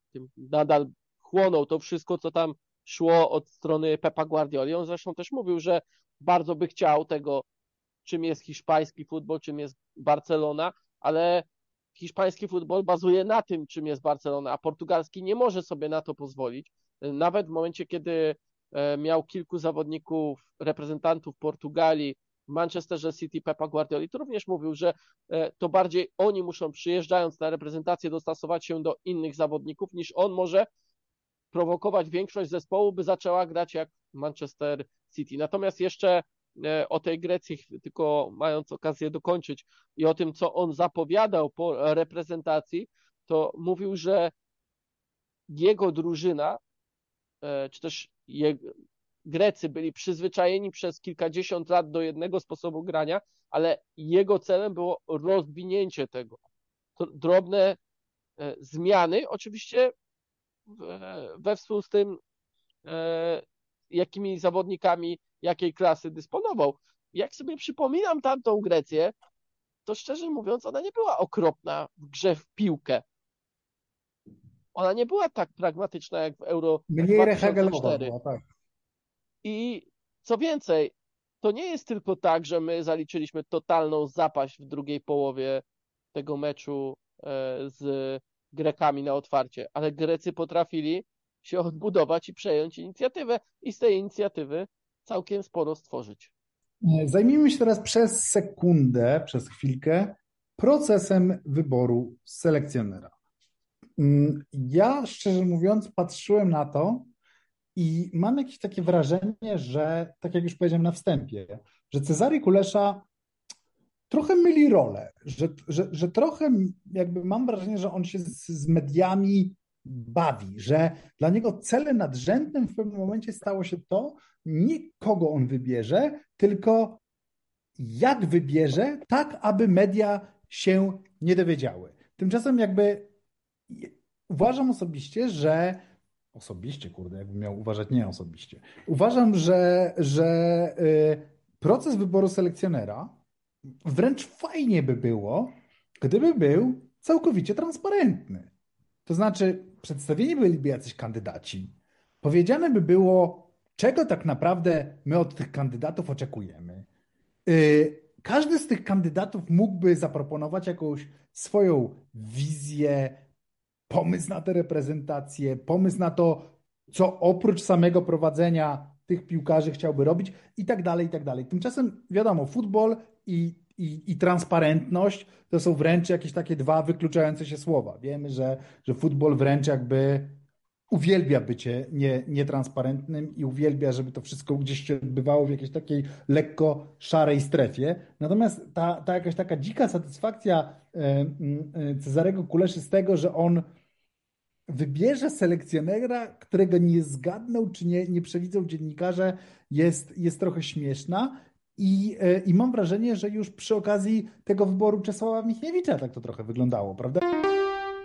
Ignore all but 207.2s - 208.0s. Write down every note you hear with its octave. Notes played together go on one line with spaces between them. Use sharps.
F4
D#4
G4